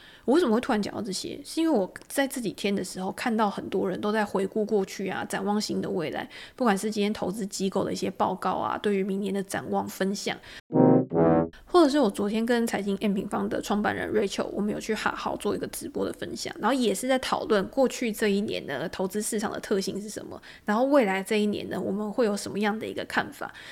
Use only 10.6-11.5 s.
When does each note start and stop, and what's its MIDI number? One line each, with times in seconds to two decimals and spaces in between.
10.73 10.97 48
10.73 10.97 51
10.73 10.97 53
10.73 10.97 54
10.73 10.97 58
10.73 10.97 60
11.12 11.40 32
11.12 11.40 40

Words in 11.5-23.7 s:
或者是我昨天跟财经 M 平方的创办人 Rachel，我们有去好好做一个直播的分享，然后也是在讨论过去这一年的投资市场的特性是什么，然后未来这一年呢，我们会有什么样的一个看法？